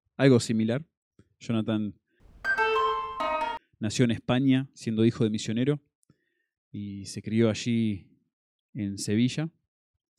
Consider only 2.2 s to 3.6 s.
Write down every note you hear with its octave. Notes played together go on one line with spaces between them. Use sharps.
G6
A4
C6
D#4
A#4